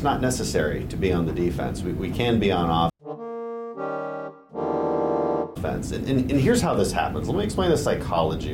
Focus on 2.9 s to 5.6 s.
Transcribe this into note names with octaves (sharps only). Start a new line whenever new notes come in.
D3 D#3
A#3
D#3 G3 C#4 G4
E2 D3 D#3 F3 G3 A#3